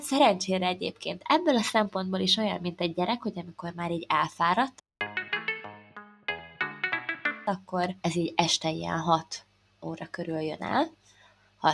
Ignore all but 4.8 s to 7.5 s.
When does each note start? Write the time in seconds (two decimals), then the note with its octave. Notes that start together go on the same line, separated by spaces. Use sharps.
5.01 G#2 G#4
5.17 F#4
5.33 E3 G#4
5.36 A3
5.48 A4
5.64 G#2
5.97 G#3
6.28 E2 G#4
6.61 D3 G#3 F#4
6.84 F#4
6.92 B2 E4
7.09 E4
7.25 A3 D4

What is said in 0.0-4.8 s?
Szerencsére egyébként ebből a szempontból is olyan, mint egy gyerek, hogy amikor már így elfáradt,